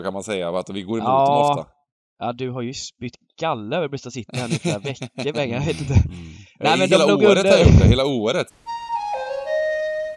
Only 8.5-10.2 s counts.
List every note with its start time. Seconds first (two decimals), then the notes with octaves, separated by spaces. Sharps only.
8.67 A#5
8.91 A#5
8.96 G#5
9.14 C5
9.29 C#5
9.45 D#5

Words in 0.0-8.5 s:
kan man säga, att vi går emot Ja. dem ofta. Ja, du har ju spytt galla över Bristol City här nu flera veckor, Benga. Jag vet inte. Mm. Nej, men hela året under. har jag gjort det, hela året.